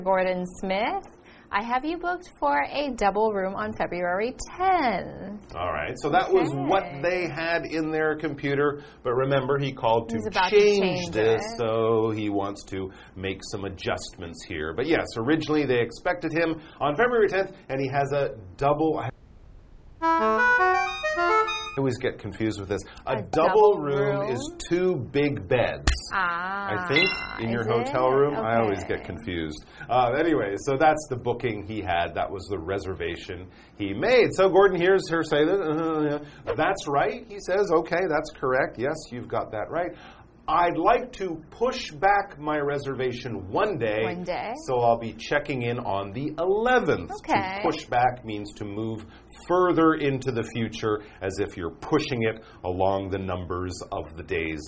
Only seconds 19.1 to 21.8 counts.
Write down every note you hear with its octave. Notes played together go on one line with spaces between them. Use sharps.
E4
A3
B4
F#4
G5
D#6
D#5
F4
A4
D#6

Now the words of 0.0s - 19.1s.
Gordon Smith. I have you booked for a double room on February 10th. All right, so that was what they had in their computer, but remember, he called to about to change change this, it. so he wants to make some adjustments here. But yes, originally they expected him on February 10th, and he has a double, I